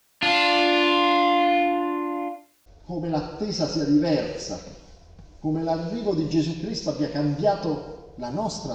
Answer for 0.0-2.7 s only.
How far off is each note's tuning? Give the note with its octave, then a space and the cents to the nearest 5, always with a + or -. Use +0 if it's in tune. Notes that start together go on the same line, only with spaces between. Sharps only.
D4 +0 F4 +0